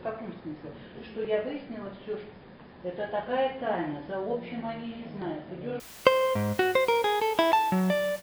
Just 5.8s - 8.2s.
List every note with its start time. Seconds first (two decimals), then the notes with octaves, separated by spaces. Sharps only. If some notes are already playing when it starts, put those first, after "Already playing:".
6.07 C5
6.35 G#2
6.59 F#4
6.75 C5
6.88 A#4
7.04 G#4
7.22 A4
7.39 E4
7.53 A5
7.72 F#3
7.90 D5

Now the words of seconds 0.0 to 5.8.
каком смысле, что я выяснила все, что это такая тайна, за общим они не знают. Идешь